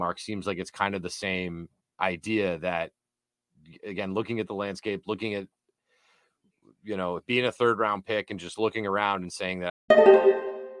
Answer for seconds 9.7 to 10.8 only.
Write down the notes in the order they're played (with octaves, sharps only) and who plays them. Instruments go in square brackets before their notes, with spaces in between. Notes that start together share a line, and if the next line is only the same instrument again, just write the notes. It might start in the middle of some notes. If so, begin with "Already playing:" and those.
[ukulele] D#5
A4
G4
C5